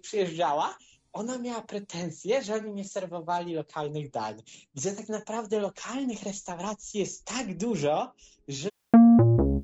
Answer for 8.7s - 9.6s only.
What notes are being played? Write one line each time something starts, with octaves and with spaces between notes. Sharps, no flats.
A#3
A#2
C#2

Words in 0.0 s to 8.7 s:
przyjeżdżała, ona miała pretensje, że oni nie serwowali lokalnych dań. Gdzie tak naprawdę lokalnych restauracji jest tak dużo, że